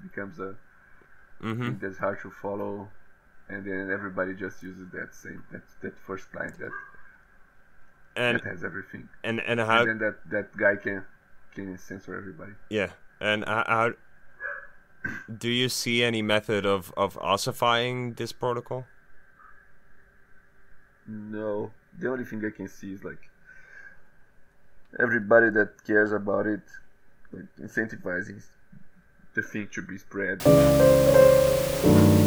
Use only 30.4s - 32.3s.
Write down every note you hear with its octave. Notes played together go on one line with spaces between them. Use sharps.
C#2 C#3 E3 D5
C5
C#5
C5
G2 D#3 F#3 A3